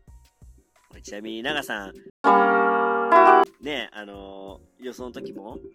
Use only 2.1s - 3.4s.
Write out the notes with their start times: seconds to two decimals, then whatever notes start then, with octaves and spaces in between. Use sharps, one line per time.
2.24 G3 A#3 C#4
3.12 E4 F#4
3.25 G4 F#5 D6